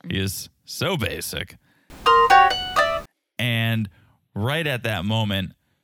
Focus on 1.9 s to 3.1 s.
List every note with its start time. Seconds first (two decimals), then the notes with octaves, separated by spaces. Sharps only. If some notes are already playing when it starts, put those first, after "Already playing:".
2.06 A#4 C6 D#6
2.30 F#4 G4 C#5
2.50 F#5
2.76 D5 E5 D#6